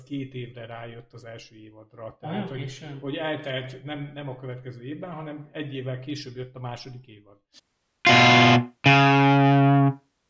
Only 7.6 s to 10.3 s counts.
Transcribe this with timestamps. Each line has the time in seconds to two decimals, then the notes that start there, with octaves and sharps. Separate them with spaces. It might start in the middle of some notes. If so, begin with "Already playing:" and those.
8.07 B2 F4
8.86 C#3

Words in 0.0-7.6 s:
két évre rájött az első évadra. Tehát, hogy, hogy eltelt nem, nem a következő évben, hanem egy évvel később jött a második évad.